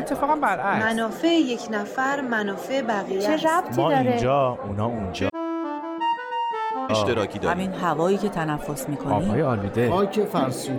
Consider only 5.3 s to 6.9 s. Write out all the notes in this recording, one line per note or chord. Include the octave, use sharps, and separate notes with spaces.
E4
D4
E4
A#5
B4
A#5
A4
C4